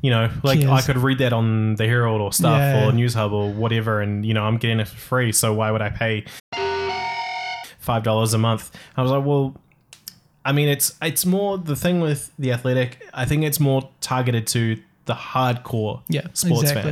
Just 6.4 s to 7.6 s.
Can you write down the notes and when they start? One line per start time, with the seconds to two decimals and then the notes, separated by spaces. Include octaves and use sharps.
6.53 G4 F5 A#5
6.89 F5 F#5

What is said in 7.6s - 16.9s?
five dollars a month? I was like, well, I mean, it's it's more the thing with the Athletic. I think it's more targeted to the hardcore Yeah, sports exactly.